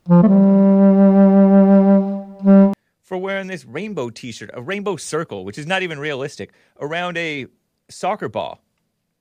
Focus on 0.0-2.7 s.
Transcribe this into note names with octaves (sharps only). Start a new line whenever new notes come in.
F3
A3
G3
G3